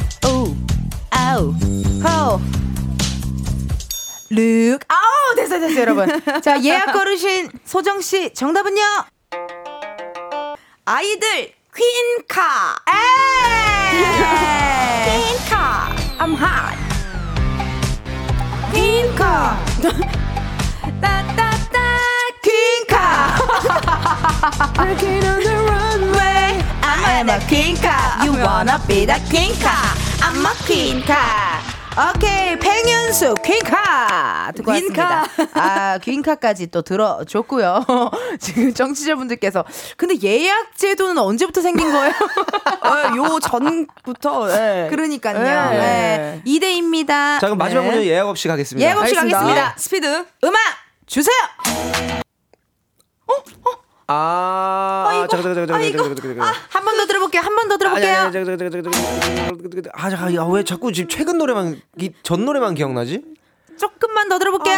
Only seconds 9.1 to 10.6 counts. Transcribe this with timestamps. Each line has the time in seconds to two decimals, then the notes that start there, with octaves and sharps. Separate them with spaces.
9.32 F3
9.49 F3
9.65 D4
9.82 G#3
9.98 F3
10.15 F3
10.32 D4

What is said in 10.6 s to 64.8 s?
아이들 퀸카. 에이! 퀸카. I'm hot. 퀸카. 따따따 퀸카. Working on the runway. I'm a 퀸카. You wanna be the 퀸카. I'm a 퀸카. 오케이 팽현수 퀸카 듣고 퀸카. 왔습니다. 아 퀸카까지 또 들어줬고요. 지금 청취자분들께서 근데 예약 제도는 언제부터 생긴 거예요? 어, 요 전부터. 예. 그러니까요. 네. 네. 2대입니다. 자, 그럼 마지막 네. 문제 예약 없이 가겠습니다. 예약 없이 알겠습니다. 가겠습니다. 스피드. 음악 주세요. 아, 아이고, 잠깐, 잠깐, 잠깐. 잠깐, 잠깐, 잠깐. 한 번 더 들어볼게요. 한 번 더 들어볼게요. 아니, 잠깐, 잠깐, 잠깐, 잠깐. 아, 잠깐, 야, 왜 자꾸 지금 최근 노래만, 이 전 노래만 기억나지? 조금만 더 들어볼게요.